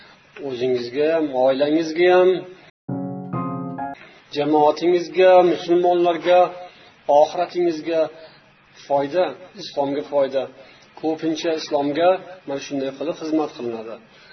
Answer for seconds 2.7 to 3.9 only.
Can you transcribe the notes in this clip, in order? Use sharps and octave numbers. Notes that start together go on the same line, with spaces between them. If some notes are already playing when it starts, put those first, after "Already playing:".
C#3 F#3 C#4
C#3 F3 C4 C6 D#6
C#4 F5 G#5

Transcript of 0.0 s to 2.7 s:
o'zingizga ham oilangizga ham